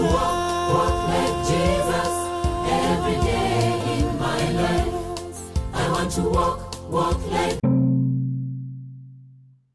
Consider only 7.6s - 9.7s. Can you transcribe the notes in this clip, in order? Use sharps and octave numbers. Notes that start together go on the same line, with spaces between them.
C3 F#3 A3 C4